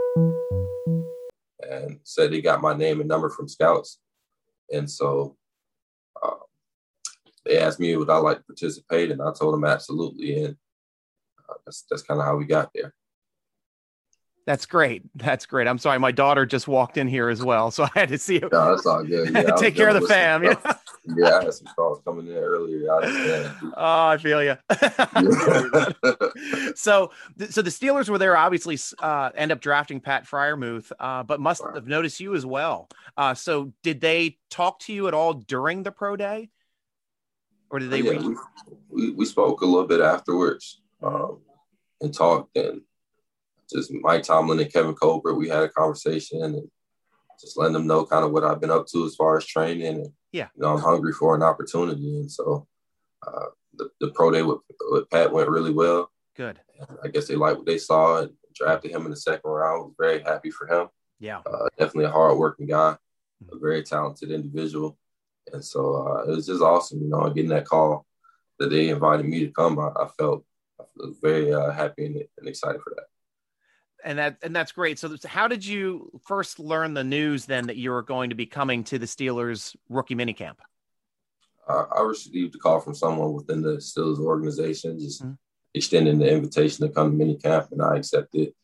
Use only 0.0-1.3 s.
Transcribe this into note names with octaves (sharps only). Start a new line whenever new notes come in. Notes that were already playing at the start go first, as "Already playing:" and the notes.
Already playing: B4
E3
F#2
E3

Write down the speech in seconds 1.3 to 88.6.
and said he got my name and number from scouts and so uh, they asked me would I like to participate, and I told them absolutely. And uh, that's that's kind of how we got there. That's great. That's great. I'm sorry, my daughter just walked in here as well, so I had to see. No, that's all good. Yeah, Take care of the fam. Yeah. yeah, I had some calls coming in earlier. I oh, I feel you. so, so the Steelers were there. Obviously, uh, end up drafting Pat Freiermuth, uh, but must have noticed you as well. Uh, so, did they talk to you at all during the pro day, or did they? Yeah, we, we, we spoke a little bit afterwards um, and talked and just Mike Tomlin and Kevin Colbert, we had a conversation and just letting them know kind of what I've been up to as far as training. And, yeah. You know, I'm hungry for an opportunity. And so uh, the, the pro day with, with Pat went really well. Good. I guess they liked what they saw and drafted him in the second round. Was very happy for him. Yeah. Uh, definitely a hardworking guy, mm-hmm. a very talented individual. And so uh, it was just awesome, you know, getting that call that they invited me to come. I, I felt I was very uh, happy and, and excited for that and that and that's great. So, how did you first learn the news then that you were going to be coming to the Steelers rookie minicamp? Uh, I received a call from someone within the Steelers organization, just mm-hmm. extending the invitation to come to minicamp, and I accepted.